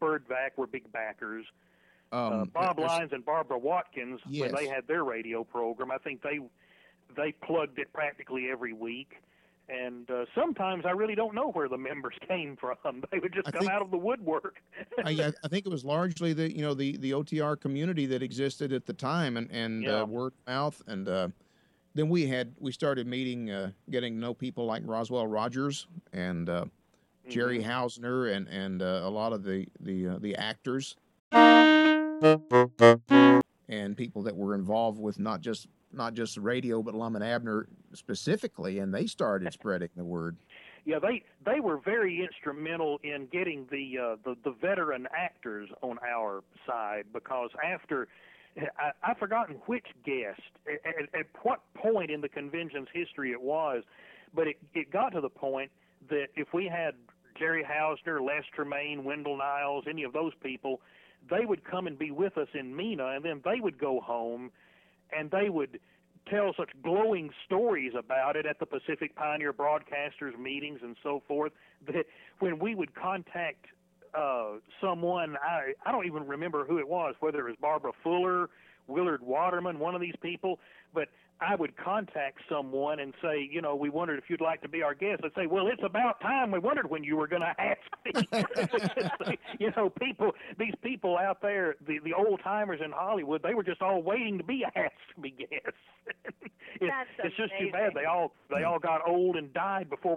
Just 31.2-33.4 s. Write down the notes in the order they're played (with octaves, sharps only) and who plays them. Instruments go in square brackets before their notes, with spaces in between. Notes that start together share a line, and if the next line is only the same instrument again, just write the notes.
[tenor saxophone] A#3 [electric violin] D#4
[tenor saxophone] D#3
B2
A#2
[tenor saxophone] B2 [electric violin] C#4